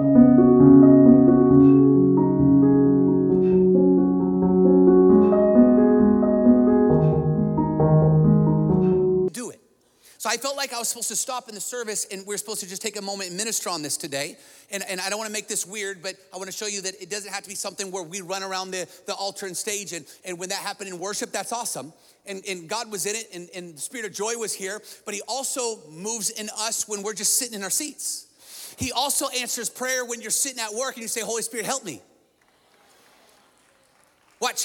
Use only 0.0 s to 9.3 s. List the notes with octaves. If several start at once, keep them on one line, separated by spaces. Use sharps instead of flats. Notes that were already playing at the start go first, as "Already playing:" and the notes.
Already playing: C#3 D#5
B3
F#4
C#3
D#5
B3
F#4
C#3
G#4
F#3
D#4
C#3
G#4
F#3
D#4
F#3
F#3
C#4
F#4
F#3
F#3
C#4
F#4
G#3
D#5
B3
G#4
G#3
D#5
B3
G#4
D#3
D#3
G#3
D#4
D#3
D#3
G#3
D#4
F#3
F#3